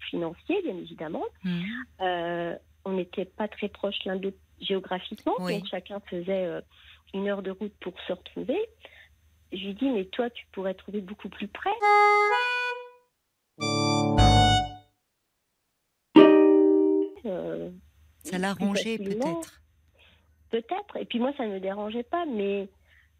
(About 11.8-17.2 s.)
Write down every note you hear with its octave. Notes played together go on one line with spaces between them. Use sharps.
G#4
B4
A2 D3 D6
G#1 F#5 F#6
D#4 G4 D5 D#5